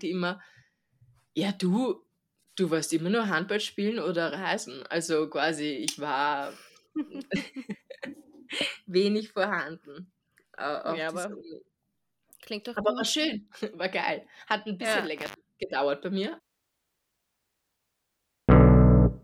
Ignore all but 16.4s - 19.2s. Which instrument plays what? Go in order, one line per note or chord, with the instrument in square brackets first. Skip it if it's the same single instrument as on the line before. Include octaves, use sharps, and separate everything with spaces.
[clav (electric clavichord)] B1 D3